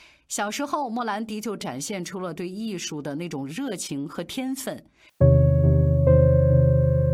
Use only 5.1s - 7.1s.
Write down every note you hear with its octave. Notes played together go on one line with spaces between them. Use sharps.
E2 C3 D#3 C#5
E2 C3 D#3
E2 C3 D#3 C5
C3 D#3